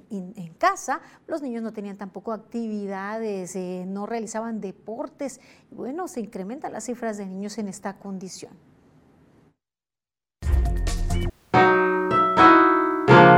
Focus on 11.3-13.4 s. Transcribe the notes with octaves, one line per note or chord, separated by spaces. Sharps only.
F#3 D#4
E5
D#4 E4 F#4 D#5
C#3 F3 A#3 D4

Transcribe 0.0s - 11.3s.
en, casa, los niños no tenían tampoco actividades, eh, no realizaban deportes bueno, se incrementan las cifras de niños en esta condición.